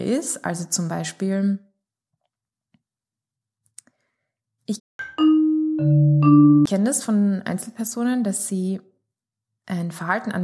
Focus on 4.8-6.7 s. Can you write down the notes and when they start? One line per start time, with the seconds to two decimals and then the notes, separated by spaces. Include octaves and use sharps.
4.99 G6
5.18 D#4
5.79 D3
6.23 D4